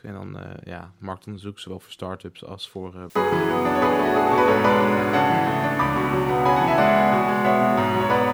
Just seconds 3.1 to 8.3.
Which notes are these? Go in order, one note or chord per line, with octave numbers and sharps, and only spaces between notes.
F#2 G#4 B4
E3
B3
D4
C#5
B2 G#4 B4
A3
F#4
D4 G#4
A4
B2
B4
G#2 A4 C#5
G#3 B4 D5
D4
G#2
C#3 F#5 A5
E3
A3
D4
C#2 B5 D6
B2
F#3
B3
C#3 G#5 B5
E3 F#5 A5
E5 G#5
G#3 D5 F#5
B3
B2
G#3
B3 C#5 E5
B2
G#2
F#3
C#5
B3 B4 D5